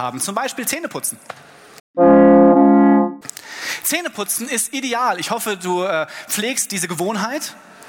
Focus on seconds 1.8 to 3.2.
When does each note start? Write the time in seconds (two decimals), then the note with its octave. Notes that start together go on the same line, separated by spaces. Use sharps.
1.97 F3 G#3 C#4
2.53 F3 G#3 C#4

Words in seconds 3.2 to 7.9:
Zähneputzen ist ideal. Ich hoffe, du äh, pflegst diese Gewohnheit.